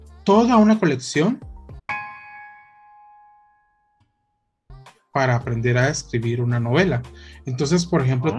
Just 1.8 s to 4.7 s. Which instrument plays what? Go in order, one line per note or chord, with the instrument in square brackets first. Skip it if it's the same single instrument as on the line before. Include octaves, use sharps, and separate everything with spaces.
[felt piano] G#5 C6 G#6 C#7 D#7